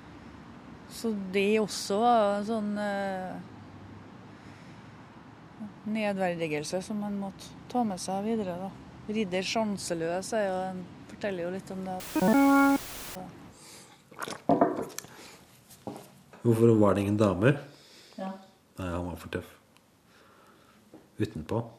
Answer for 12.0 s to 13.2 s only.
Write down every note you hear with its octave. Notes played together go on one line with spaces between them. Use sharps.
D#4
F#3
A3
C#4